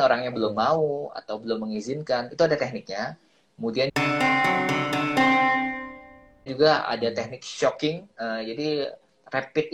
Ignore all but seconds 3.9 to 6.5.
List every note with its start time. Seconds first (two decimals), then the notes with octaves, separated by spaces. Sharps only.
3.96 D3
4.20 C4
4.44 F#3
4.69 D3
4.93 D3
5.17 C4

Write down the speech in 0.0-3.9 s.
orangnya belum hmm. mau atau belum mengizinkan itu ada tekniknya kemudian